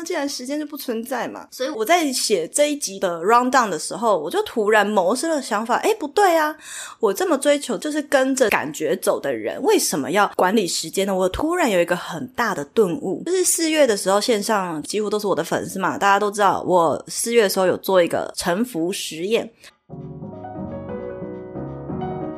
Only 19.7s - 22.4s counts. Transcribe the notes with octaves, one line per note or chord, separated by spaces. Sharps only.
D#2 C#3 F#3
G#2 F#3 C#4
D#5
F#5
F#1 F#2 F#3 D#4 D#5
C#5
B1 B2 G#3 B4
C#5
B4
F#2 F#3 D#4
C#2 C#3 B3 D#4
F#1 F#2 D#3 F#3 D#4
F#5
D#5
D#4 C#5